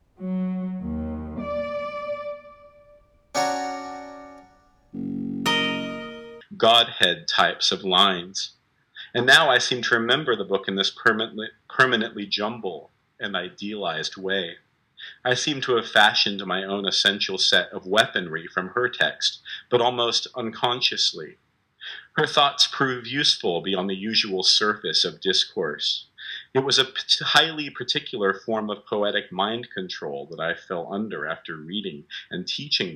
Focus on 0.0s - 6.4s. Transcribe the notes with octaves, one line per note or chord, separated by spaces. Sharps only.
F#3
D#2
D5
C#4 D4 F#4 C#5 A#5
F#1
A#4 D#5